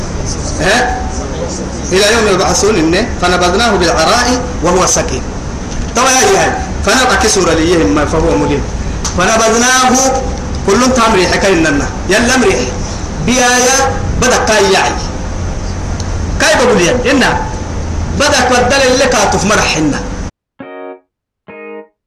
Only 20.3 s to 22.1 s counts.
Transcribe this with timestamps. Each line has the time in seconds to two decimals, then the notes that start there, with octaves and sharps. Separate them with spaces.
20.60 C#4 F#4 A#4 D#5
21.48 G#3 D#4 A#4 D#5